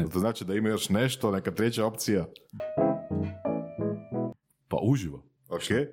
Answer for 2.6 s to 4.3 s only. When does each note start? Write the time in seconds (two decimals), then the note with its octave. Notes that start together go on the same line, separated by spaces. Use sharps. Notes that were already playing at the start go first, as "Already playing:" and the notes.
Already playing: D#5
2.77 C#3 E3 G#3 C4 E4 E5
3.11 F#2 D#3 G#3
3.45 E3 A3 C#4 D5
3.78 A2 E3 G#3
4.12 B2 G#3 B3 E4